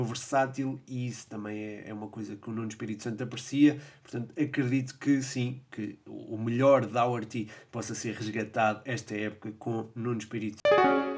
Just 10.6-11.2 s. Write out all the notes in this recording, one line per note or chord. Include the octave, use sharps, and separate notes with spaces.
D5
G#4
F#4
C#4